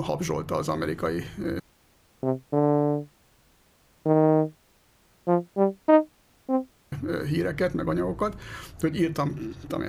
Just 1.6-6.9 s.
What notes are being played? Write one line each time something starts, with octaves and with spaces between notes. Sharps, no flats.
C3
D3
D#3
F3
G3
D#4
C4